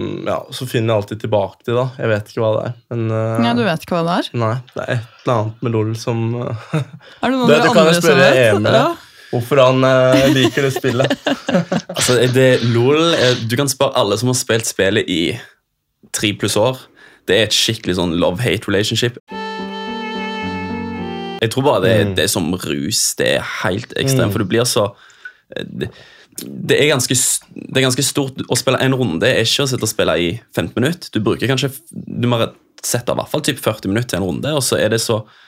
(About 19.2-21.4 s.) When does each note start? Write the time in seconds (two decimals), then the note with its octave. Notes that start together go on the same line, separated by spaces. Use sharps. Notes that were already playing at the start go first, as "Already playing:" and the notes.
19.31 G3 A4
19.59 G3
19.72 A4
19.87 A#3
20.15 G3
20.42 F#2
20.69 A#3
20.98 F3 G4